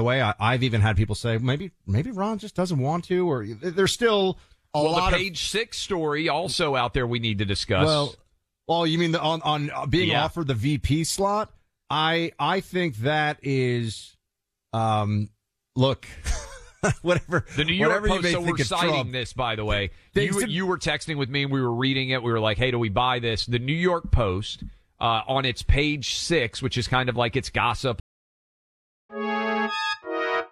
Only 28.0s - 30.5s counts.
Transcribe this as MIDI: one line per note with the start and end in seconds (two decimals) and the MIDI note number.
29.12 29.65 57
29.12 29.65 68
29.12 29.65 73
29.67 29.92 81
29.67 29.92 87
29.67 29.92 92
30.05 30.39 64
30.05 30.39 66
30.05 30.39 70
30.05 30.39 75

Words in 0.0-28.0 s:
way, I, have even had people say maybe maybe Ron just doesn't want to, or there's still a well, lot the page of, six story also out there we need to discuss. Well, well, you mean the, on on being Yeah. offered the VP slot? I I think that is, um, look. whatever The New York whatever Post. So we're citing Trump, this, by the way. You, said- you were texting with me, and we were reading it. We were like, "Hey, do we buy this?" The New York Post uh, on its page six, which is kind of like its gossip,